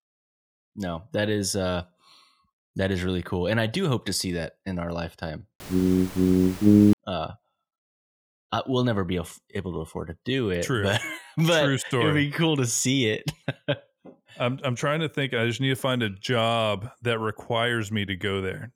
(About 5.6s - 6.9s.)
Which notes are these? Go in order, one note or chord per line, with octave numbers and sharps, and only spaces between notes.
F#2
F#2
G#2